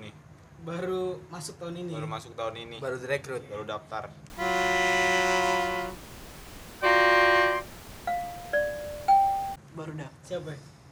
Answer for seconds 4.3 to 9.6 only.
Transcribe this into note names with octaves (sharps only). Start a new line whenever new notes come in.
F#3 F4 B5
F4 F#4 D5 G5 A#5 C6
F5
D5
G5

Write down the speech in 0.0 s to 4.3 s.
nih. baru masuk tahun ini Baru masuk tahun ini. baru direkrut Baru daftar.